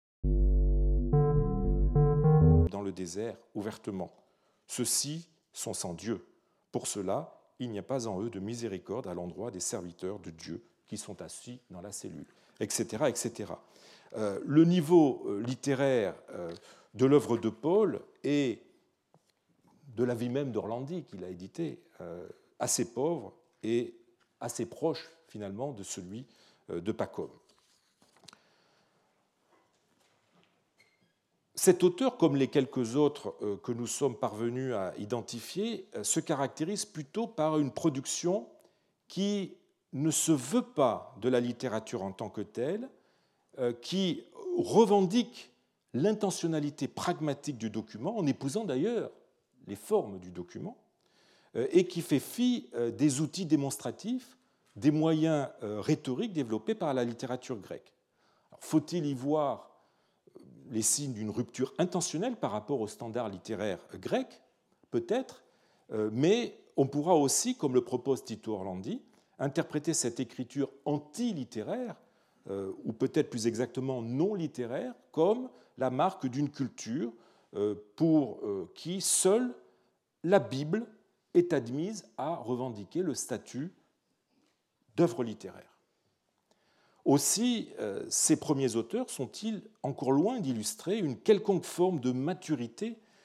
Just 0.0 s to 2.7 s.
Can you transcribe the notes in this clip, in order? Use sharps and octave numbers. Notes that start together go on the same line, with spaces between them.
G1
D3
D#1
G1
D3
D#3
E2